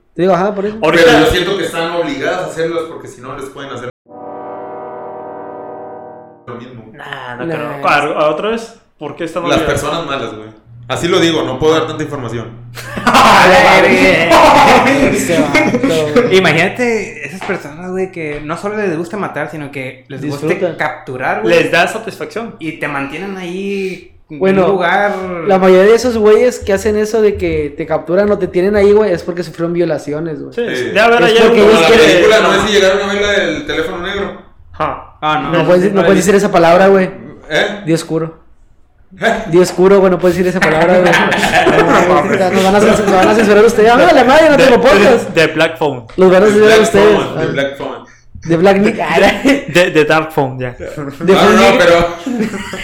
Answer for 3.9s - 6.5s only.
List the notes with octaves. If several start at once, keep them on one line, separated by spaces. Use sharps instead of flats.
G2 A#2 D#3 G3 B3 D4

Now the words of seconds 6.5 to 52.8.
lo mismo. Nah, no Nah. creo. Ah, ¿a- ¿Otra vez? ¿Por qué están Las obligadas? personas malas, güey. Así lo digo, no puedo dar tanta información. Vato, güey. Imagínate esas personas, güey, que no solo les gusta matar, sino que les gusta Disfrutan. capturar, güey. Les da satisfacción. Y te mantienen ahí Bueno, en un lugar. La mayoría de esos güeyes que hacen eso de que te capturan o te tienen ahí, güey, es porque sufrieron violaciones, güey. Sí, Sí. sí. Ya ver Es ayer porque ellos la película, no sé si llegaron a ver la del teléfono negro. Ah, no. No, puedes, no puedes decir esa palabra, güey. ¿Eh? Día oscuro. ¿Eh? Día oscuro, güey, no puedes decir esa palabra, güey. No, güey, nos, van a censur- nos van a censurar ustedes. Ah, la madre, no tengo podcast. De, de Black Phone. Los van a censurar ustedes. The Black Phone. De Black Nick. Ah, De De, de Dark Phone, ya. No, no, pero.